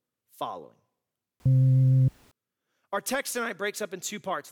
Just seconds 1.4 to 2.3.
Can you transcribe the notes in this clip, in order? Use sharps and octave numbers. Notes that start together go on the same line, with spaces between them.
C3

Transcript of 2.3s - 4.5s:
Our text tonight breaks up in two parts.